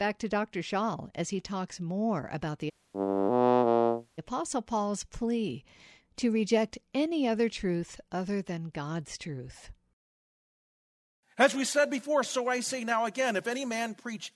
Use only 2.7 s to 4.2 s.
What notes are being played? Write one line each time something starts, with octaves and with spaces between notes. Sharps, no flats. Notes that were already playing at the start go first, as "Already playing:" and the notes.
G2
B2
A#2